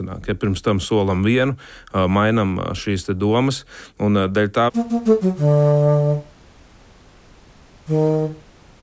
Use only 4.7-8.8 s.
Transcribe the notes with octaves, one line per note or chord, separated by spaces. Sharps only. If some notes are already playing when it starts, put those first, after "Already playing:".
A#3
A#3
A3
F#3
D3
D#3